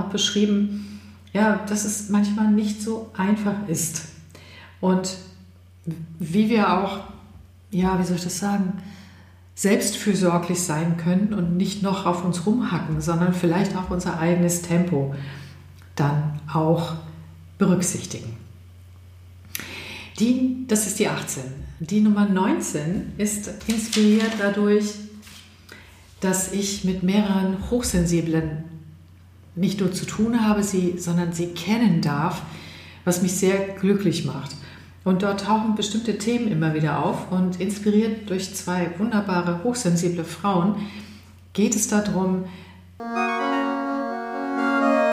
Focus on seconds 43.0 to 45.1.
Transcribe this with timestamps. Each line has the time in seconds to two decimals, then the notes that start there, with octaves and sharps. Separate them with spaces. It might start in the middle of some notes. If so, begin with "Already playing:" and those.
Already playing: A#3
43.16 F#4 D#6
43.28 C#6
43.39 C#4 B5
43.52 A#5
43.62 A#3
43.86 A#3
44.10 F#4
44.33 C#4
44.56 A#3 F5
44.80 A#3 D#5